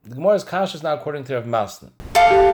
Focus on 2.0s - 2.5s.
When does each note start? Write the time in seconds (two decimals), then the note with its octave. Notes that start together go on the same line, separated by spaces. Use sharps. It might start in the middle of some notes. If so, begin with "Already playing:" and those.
2.15 A4 F5 D6
2.30 G4